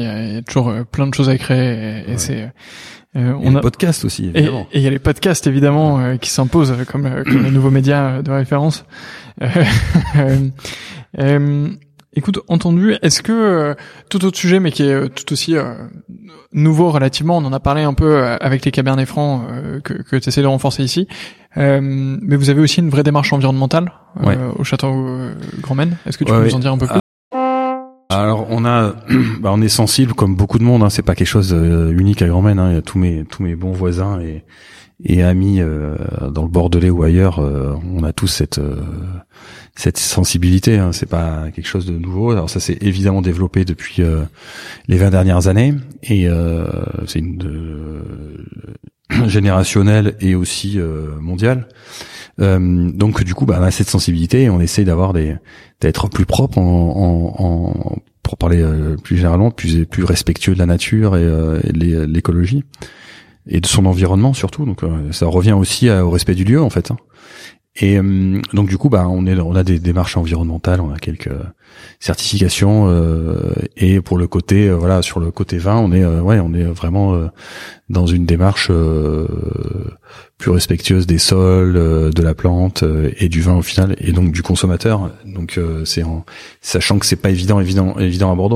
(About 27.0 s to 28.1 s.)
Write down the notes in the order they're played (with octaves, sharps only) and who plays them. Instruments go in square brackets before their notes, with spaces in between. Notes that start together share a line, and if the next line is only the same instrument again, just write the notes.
[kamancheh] C4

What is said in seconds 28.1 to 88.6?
Alors on a, bah, on est sensible comme beaucoup de monde. Hein, c'est pas quelque chose unique à Grand Maine. Hein, il y a tous mes tous mes bons voisins et et amis dans le Bordelais ou ailleurs. on a tous cette cette sensibilité. Hein, c'est pas quelque chose de nouveau. Alors ça s'est évidemment développé depuis les 20 dernières années et c'est une générationnelle et aussi mondiale. Euh, donc du coup, bah, on a cette sensibilité et on essaie d'avoir des d'être plus propre en, en, en pour parler euh, plus généralement, plus plus respectueux de la nature et, euh, l'écologie. et de son environnement surtout. Donc ça revient aussi au respect du lieu en fait. Hein. Et euh, donc du coup, bah, on est, on a des démarches environnementales, on a quelques certifications euh, et pour le côté, euh, voilà, sur le côté vin, on est, ouais, on est vraiment dans une démarche plus respectueuse des sols, de la plante et du vin au final, et donc du consommateur. Donc c'est en sachant que c'est pas évident, évident, évident à Bordeaux.